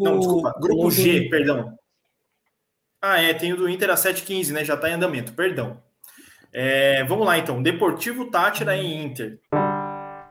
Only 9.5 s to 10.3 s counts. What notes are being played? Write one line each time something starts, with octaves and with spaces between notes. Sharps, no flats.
D3 G3